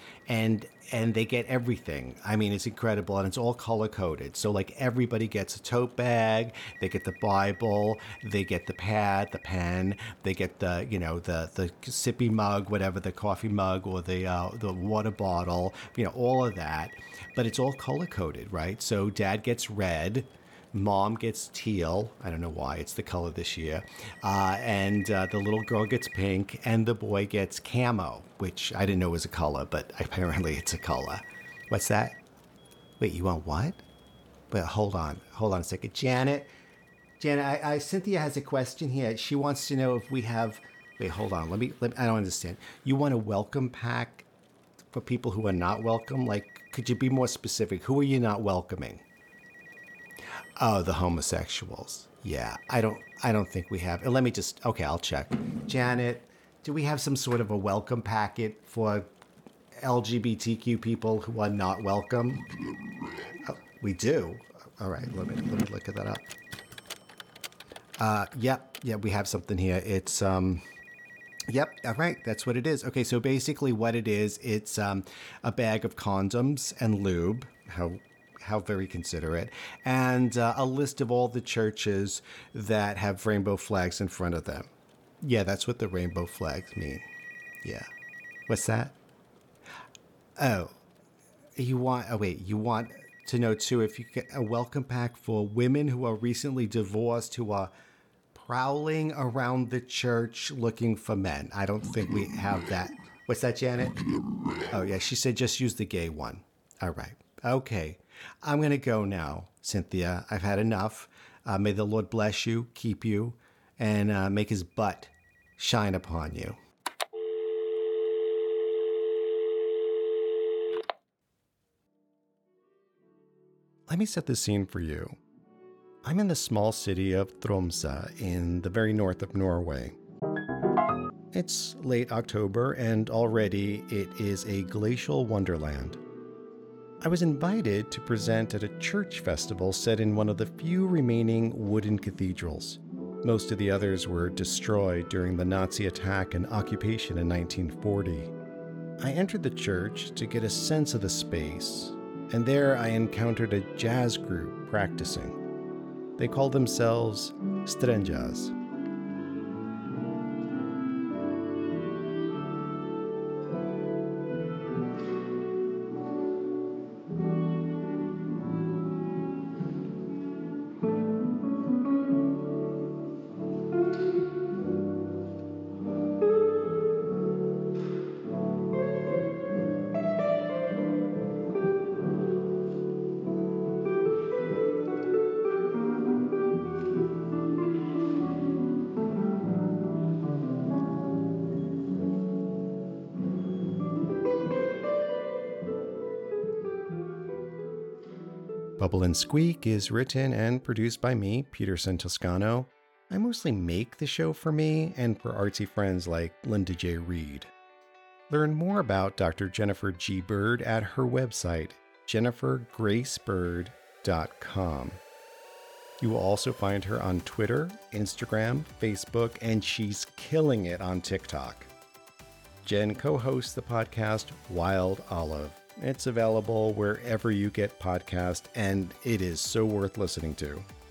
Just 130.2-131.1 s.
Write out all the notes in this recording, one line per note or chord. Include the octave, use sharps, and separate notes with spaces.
D#3 G3 D#4
G#6
C2
D#3 F#3 G3 B3 F4
E5 F5 G#5 C6
E1 B2 D#6